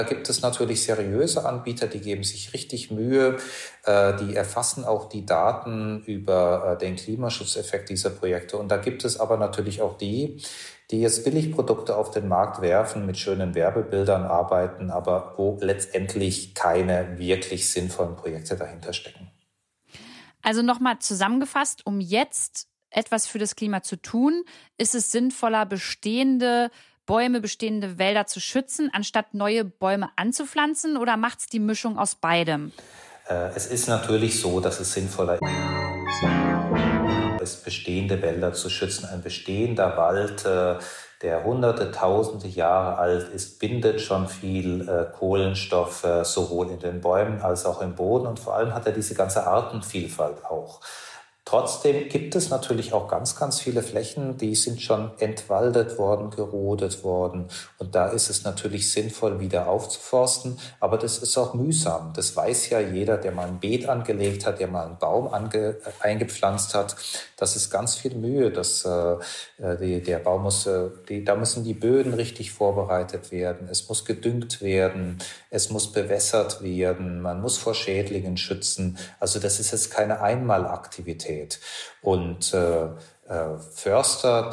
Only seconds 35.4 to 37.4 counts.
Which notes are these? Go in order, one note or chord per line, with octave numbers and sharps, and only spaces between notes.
F#2 D3 A#5 C7
G#5 C#6 A6
E2 D3 F3 G#3 C4 D4
A#1 E2 G2 E3 A3 A#3
G1 F#2 A2 E4 A#5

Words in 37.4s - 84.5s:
ist, bestehende Wälder zu schützen. Ein bestehender Wald, äh, der hunderte, tausende Jahre alt ist, bindet schon viel äh, Kohlenstoff sowohl in den Bäumen als auch im Boden und vor allem hat er diese ganze Artenvielfalt auch. Trotzdem gibt es natürlich auch ganz, ganz viele Flächen, die sind schon entwaldet worden, gerodet worden. Und da ist es natürlich sinnvoll, wieder aufzuforsten. Aber das ist auch mühsam. Das weiß ja jeder, der mal ein Beet angelegt hat, der mal einen Baum ange, eingepflanzt hat. Das ist ganz viel Mühe. Das, äh, die, der Baum muss, äh, die, da müssen die Böden richtig vorbereitet werden. Es muss gedüngt werden. Es muss bewässert werden. Man muss vor Schädlingen schützen. Also das ist jetzt keine Einmalaktivität. Qualität. Und äh, äh, Förster,